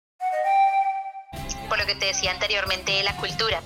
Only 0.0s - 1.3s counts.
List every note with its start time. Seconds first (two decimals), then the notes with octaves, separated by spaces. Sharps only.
0.21 F#5
0.32 D#5
0.43 G5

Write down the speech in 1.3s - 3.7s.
por lo que te decía anteriormente de la cultura.